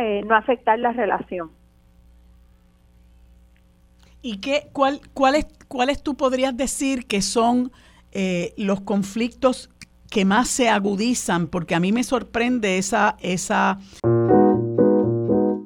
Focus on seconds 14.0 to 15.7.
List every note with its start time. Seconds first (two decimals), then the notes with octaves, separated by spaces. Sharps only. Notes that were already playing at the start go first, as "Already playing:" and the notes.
14.04 A#2
14.28 G#3 B3 D#4 F#4
14.53 A#2
14.78 G#3 B3 D#4 F#4
15.03 A#2
15.28 G#3 B3 D#4 F#4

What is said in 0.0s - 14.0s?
Eh, no afectar la relación. ¿Y qué, cuál, cuáles, cuáles tú podrías decir que son eh, los conflictos que más se agudizan? Porque a mí me sorprende esa, esa